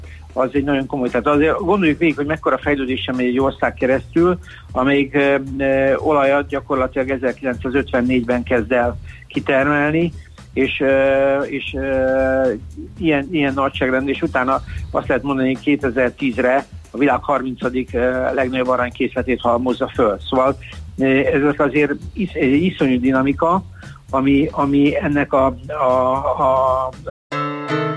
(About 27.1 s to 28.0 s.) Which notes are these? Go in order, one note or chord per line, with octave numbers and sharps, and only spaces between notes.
D3 C5 C#5
C3 D#3 A4